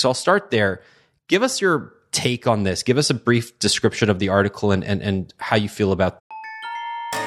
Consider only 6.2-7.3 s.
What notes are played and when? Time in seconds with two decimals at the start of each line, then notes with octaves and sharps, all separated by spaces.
6.31 A5
6.44 A6 C#7
6.62 A#5 F6 G7
6.75 C7
7.13 A2 D4 D#4